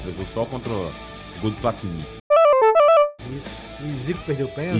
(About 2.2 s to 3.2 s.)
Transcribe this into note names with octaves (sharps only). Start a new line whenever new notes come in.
D5
E5
D5
C5
A4
E5
D5
E5
D5